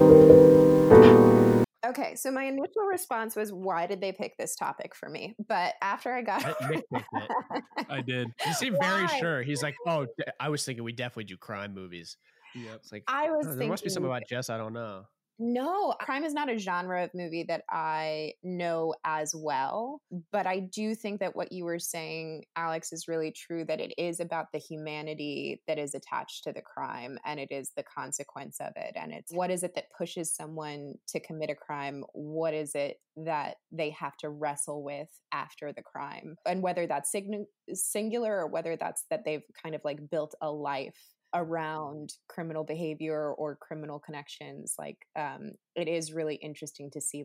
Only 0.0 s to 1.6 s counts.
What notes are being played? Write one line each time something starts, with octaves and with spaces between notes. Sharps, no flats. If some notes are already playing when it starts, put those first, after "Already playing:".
Already playing: D#3 G3 C4 D#4 B4
A#4
B4
A#2 G3 B3 D#4 F#4 A4